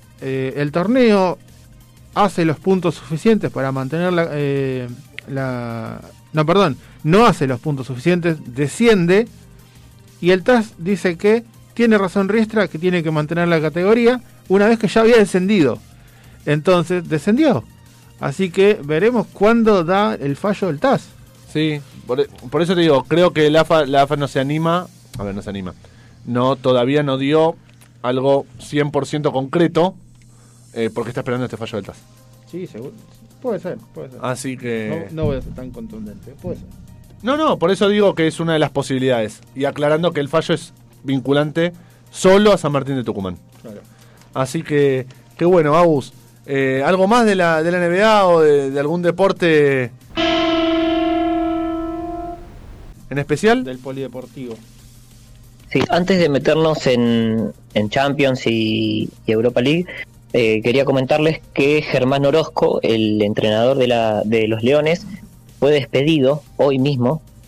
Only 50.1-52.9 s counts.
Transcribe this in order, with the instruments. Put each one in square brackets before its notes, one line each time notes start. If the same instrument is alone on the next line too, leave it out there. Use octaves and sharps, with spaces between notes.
[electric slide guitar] E4 F4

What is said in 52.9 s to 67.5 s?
en especial? Del polideportivo. Sí, antes de meternos en, en Champions y, y Europa League, eh, quería comentarles que Germán Orozco, el entrenador de, la, de los Leones, fue despedido hoy mismo.